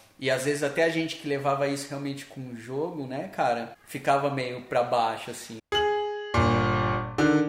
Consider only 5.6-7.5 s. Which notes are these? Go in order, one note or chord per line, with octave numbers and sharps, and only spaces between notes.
G#4 F#7
G1 A#2
D3 D#3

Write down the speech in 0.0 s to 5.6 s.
E às vezes até a gente que levava isso realmente com o jogo, né, cara, ficava meio pra baixo, assim.